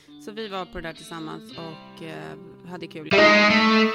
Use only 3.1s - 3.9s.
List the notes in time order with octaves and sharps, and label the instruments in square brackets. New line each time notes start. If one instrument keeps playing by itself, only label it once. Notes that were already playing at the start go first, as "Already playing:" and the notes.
[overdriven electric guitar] G3 [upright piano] E5
[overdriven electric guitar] G#3 [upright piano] D#4 D#5
[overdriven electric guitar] A3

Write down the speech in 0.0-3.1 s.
Så vi var på det där tillsammans och eh, hade kul.